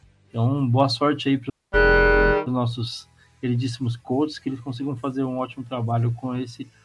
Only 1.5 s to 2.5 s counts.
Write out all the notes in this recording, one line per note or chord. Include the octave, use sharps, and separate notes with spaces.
F1 D#3 G3 G#4 F#6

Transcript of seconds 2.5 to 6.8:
os nossos queridíssimos coaches, que eles consigam fazer um ótimo trabalho com esse